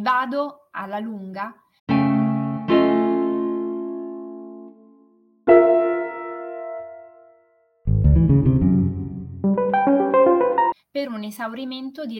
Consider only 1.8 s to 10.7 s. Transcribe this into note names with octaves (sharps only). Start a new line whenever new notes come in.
C#3 A3 G5 G#5
A3 C#4 F4 A4 D#5 G#5
F4 A#4 E5
G#1
D2
E3
C#3
C3
F#2
G3
B4
G5
C#4
G4
C5
F4
B4
A#5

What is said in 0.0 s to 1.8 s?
vado alla lunga